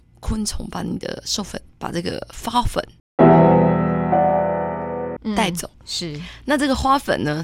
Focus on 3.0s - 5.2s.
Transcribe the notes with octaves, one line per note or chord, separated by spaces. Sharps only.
E2 B2 G3 C5 E5
D5 F#5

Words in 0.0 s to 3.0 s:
昆虫把你的授粉，把这个花粉